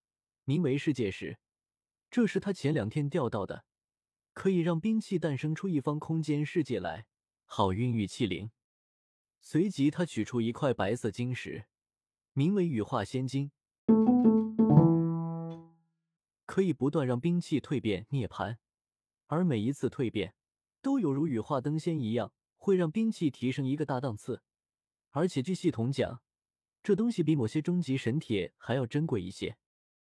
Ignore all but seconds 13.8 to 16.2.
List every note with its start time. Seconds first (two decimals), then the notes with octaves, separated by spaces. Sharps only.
13.89 A3
14.06 B3
14.24 A3
14.59 A3
14.70 D3
14.77 E3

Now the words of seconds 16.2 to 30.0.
可以不断让兵器蜕变涅槃，而每一次蜕变都有如羽化登仙一样，会让兵器提升一个大档次。而且据系统讲，这东西比某些终极神铁还要珍贵一些。